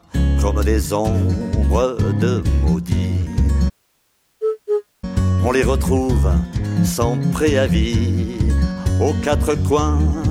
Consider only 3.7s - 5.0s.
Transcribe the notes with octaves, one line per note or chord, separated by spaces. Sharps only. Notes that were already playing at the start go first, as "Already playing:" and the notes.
A4
G#4